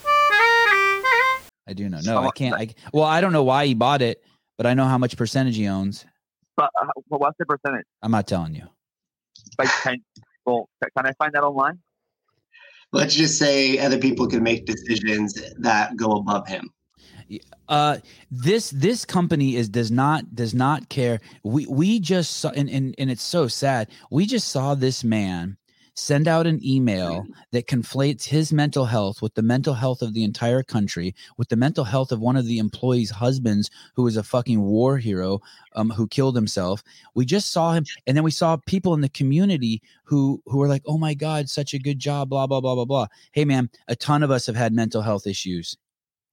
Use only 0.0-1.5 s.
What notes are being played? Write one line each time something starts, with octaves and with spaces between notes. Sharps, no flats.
D5
G#4
A#4
G#4
G4
C5
A#4
C5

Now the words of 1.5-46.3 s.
I do know. No, I can't. I, well, I don't know why he bought it, but I know how much percentage he owns. but uh, what's the percentage? I'm not telling you. Like, can, well, can I find that online? Let's just say other people can make decisions that go above him. uh this this company is does not does not care we we just saw and, and and it's so sad we just saw this man send out an email that conflates his mental health with the mental health of the entire country with the mental health of one of the employees husbands who is a fucking war hero um who killed himself we just saw him and then we saw people in the community who who were like oh my god such a good job blah blah blah blah blah hey man a ton of us have had mental health issues